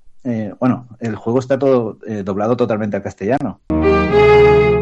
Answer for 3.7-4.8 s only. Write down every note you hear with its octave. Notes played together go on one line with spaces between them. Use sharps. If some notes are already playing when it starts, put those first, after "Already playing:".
Already playing: D#2 D#3 F#3
G4
D2 C3 F3 A3 G#4